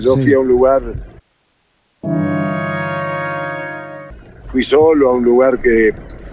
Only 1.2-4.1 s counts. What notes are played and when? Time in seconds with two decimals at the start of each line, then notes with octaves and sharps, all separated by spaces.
2.03 G2 D3 E3 D#4 F4 C#5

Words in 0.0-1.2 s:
Yo Sí. fui a un lugar,